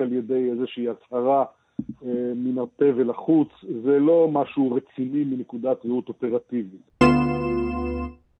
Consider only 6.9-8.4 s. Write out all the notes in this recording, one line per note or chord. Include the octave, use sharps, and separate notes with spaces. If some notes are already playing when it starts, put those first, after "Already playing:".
D2 B3 F4 C6 E7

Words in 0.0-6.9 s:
על ידי איזושהי הצהרה מן הפה ולחוץ, זה לא משהו רציני מנקודת ראות אופרטיבית,